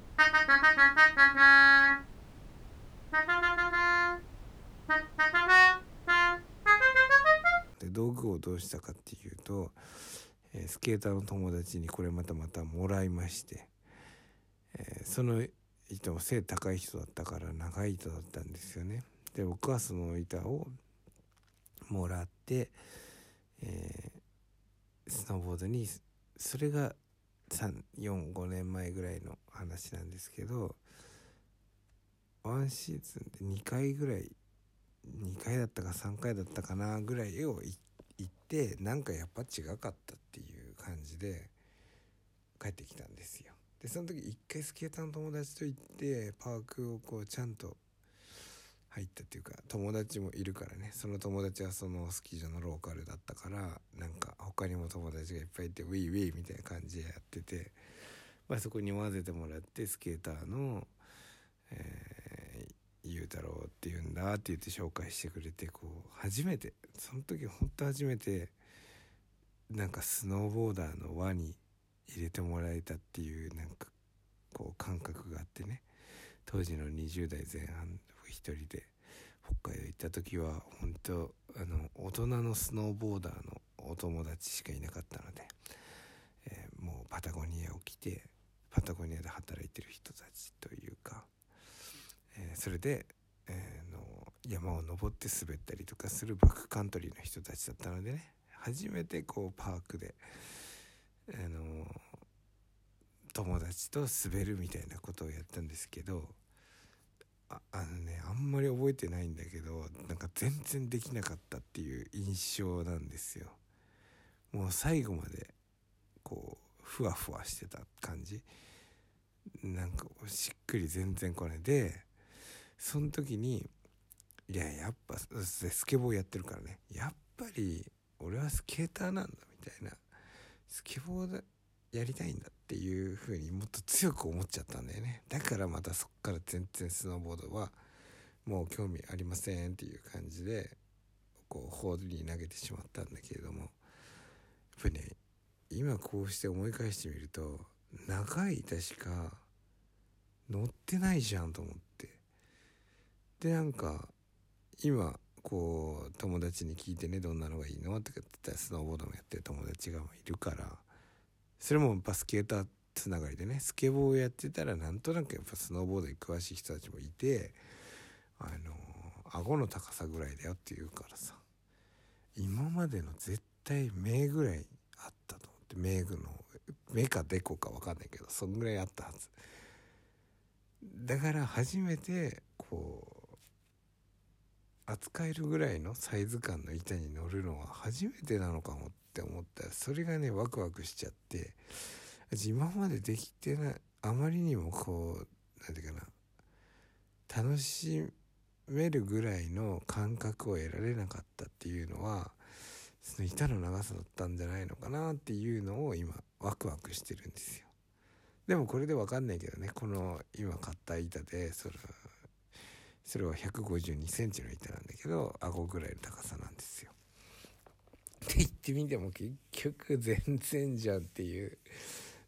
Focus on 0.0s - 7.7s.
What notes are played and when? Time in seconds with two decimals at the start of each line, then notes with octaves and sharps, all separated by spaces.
0.19 D#4
0.34 D#4
0.49 C#4
0.63 D#4
0.78 C#4
0.97 D#4
1.17 C#4
1.37 C#4
3.13 D#4
3.28 F4
3.43 F4
3.57 F4
3.72 F4
4.90 D#4
5.19 D#4
5.34 F4
5.48 F#4
6.08 F4
6.67 G#4
6.81 C5
6.96 C5
7.10 C#5
7.25 D#5
7.45 F5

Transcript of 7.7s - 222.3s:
で道具をどうしたかっていうと、えー、スケーターの友達にこれまたまたもらいまして、えー、その糸も背高い人だったから長い糸だったんですよね。で僕はその板をもらって、えー、スノーボードにそれが 345年前ぐらいの話なんですけど ワンシーズンで2回ぐらい 2回だったか3回だったかなぐらい絵を行 ってなんかやっぱ違かったっていう感じで帰ってきたんですよ。でその時一回スケーターの友達と行ってパークをこうちゃんと入ったっていうか友達もいるからねその友達はそのスキー場のローカルだったからなんか他にも友達がいっぱいいてウィーウィーみたいな感じでやってて、まあ、そこに混ぜてもらってスケーターの、えー、ゆうたろうって言うんだって言って紹介してくれてこう初めてその時ほんと初めてなんかスノーボーダーの輪に入れてもらえたっていうなんかこう感覚があってね。当時の20代前半一人で 北海道行った時は本当あの大人のスノーボーダーのお友達しかいなかったので、えー、もうパタゴニアを着てパタゴニアで働いてる人たちというか、えー、それで、えー、の山を登って滑ったりとかするバックカントリーの人たちだったのでね初めてこうパークで。あの友達と滑るみたいなことをやったんですけどああのねあんまり覚えてないんだけどなんか全然できなかったっていう印象なんですよ。もう最後までこうふわふわしてた感じなんかしっくり全然これでその時にいややっぱスケボーやってるからね。やっぱり俺はスケーターなんだみたいな。スケボーやりたいんだっていう風にもっと強く思っちゃったんだよね。だからまたそっから全然スノーボードはもう興味ありませんっていう感じでこうホールに投げてしまったんだけれども。やっぱりね今こうして思い返してみると長い板しか乗ってないじゃんと思って。でなんか今こう友達に聞いてねどんなのがいいのって言ったらスノーボードもやってる友達がいるからそれもバスケーターつながりでねスケボーをやってたらなんとなくやっぱスノーボードに詳しい人たちもいてあの顎の高さぐらいだよって言うからさ今までの絶対目ぐらいあったと思って目具の目かデコか分かんないけどそんぐらいあったはず。だから初めてこう扱えるぐらいのサイズ感の板に乗るのは初めてなのかもって思ったらそれがねワクワクしちゃって今までできてないあまりにもこう何て言うかな楽しめるぐらいの感覚を得られなかったっていうのはその板の長さだったんじゃないのかなっていうのを今ワクワクしてるんですよ。でもこれで分かんないけどねこの今買った板でそれ それは152センチの板なんだけど顎ぐらいの高さなんですよ。って言ってみても結局全然じゃんっていう